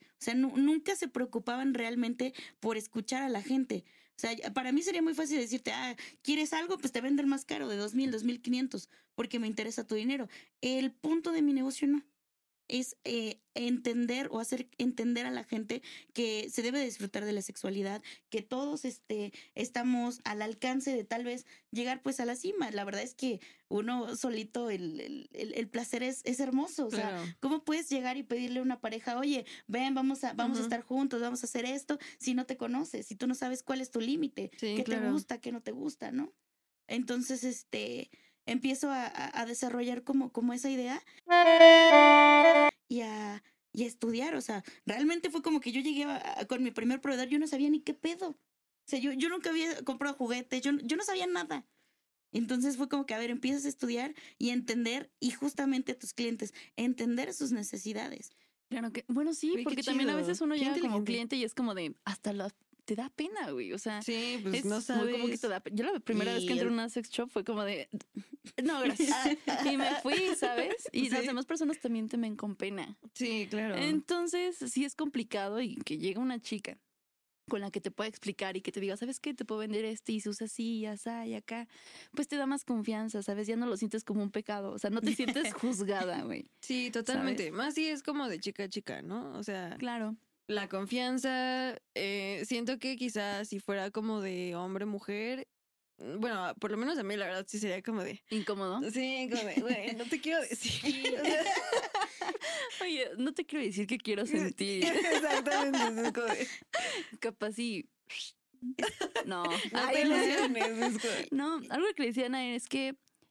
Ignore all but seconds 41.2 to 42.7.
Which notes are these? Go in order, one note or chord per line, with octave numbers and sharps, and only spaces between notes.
F4
E4
E4
D4
E4
D4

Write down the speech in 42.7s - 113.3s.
y a, y estudiar. O sea, realmente fue como que yo llegué a- a- con mi primer proveedor, yo no sabía ni qué pedo. O sea, yo, yo nunca había comprado juguetes, yo, yo no sabía nada. Entonces fue como que, a ver, empiezas a estudiar y entender, y justamente a tus clientes, entender sus necesidades. Claro que, bueno, sí, porque también a veces uno llega como cliente y es como de, hasta la, te da pena, güey. O sea, Sí, pues es no muy sabes. como que te da Yo la primera vez que entré el- una sex shop fue como de, no, gracias. y me fui, ¿sabes? Y las demás personas también te ven con pena. Sí, claro. Entonces, sí es complicado y que llega una chica con la que te pueda explicar y que te diga, ¿sabes qué? Te puedo vender este y se usa así y asá y acá. Pues te da más confianza, ¿sabes? Ya no lo sientes como un pecado. O sea, no te sientes juzgada, güey. sí, totalmente. Más si es como de chica a chica, ¿no? O sea, Claro. La confianza, eh, siento que quizás si fuera como de hombre-mujer, mm, bueno, por lo menos a mí la verdad sí sería como de, Incómodo. sí, como de, güey, no te quiero decir. Oye, no te quiero decir que quiero sentir. Exactamente, es como de, Capaz y... No. no Ay, no. No, algo que le decía a es que